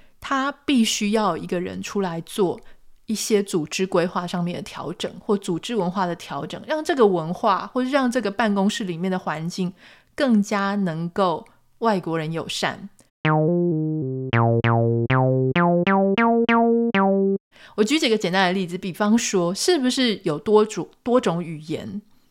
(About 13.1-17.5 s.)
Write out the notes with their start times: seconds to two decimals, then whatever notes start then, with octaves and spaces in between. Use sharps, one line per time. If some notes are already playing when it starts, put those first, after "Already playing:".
13.25 D#3
13.48 F3
13.71 D#3
14.02 C3
14.33 A#2
14.64 A#2
15.10 C3
15.55 F3
15.87 G3
16.18 A#3
16.49 A#3
16.94 G3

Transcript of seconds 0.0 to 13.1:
他必须要一个人出来做一些组织规划上面的调整，或组织文化的调整，让这个文化或者让这个办公室里面的环境更加能够外国人友善。